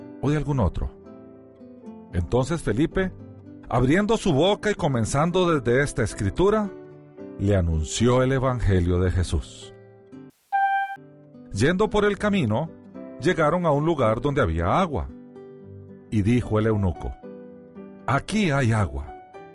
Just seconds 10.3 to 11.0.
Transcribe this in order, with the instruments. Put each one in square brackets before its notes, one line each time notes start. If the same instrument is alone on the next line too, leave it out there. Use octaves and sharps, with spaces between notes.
[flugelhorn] G5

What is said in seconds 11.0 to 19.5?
Yendo por el camino, llegaron a un lugar donde había agua. Y dijo el eunuco, Aquí hay agua.